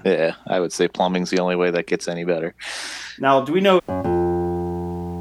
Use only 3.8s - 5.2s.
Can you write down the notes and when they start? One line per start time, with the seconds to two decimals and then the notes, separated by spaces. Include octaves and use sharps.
3.88 F#2
4.04 F2